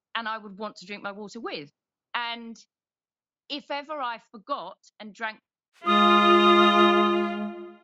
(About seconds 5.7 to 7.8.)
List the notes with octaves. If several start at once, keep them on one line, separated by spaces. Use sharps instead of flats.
G#3 F4 D#6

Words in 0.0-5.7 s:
and I would want to drink my water with. And if ever I forgot and drank